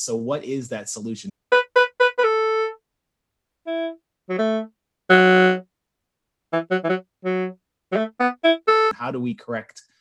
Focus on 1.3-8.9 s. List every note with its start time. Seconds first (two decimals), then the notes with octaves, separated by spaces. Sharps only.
1.52 B4
1.76 B4
2.00 B4
2.18 B4
2.24 A4
3.67 E4
4.29 F#3
4.39 A3
5.10 F#3
6.53 E3
6.71 F#3
6.84 E3
6.89 F#3
7.25 F#3
7.92 F#3
7.96 A3
8.20 B3
8.44 E4
8.68 A4